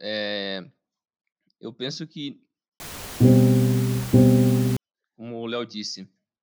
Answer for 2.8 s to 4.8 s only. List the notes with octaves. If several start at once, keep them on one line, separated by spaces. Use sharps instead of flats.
B2 G3 C4
B2 G3 C4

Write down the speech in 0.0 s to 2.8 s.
É... Eu penso que,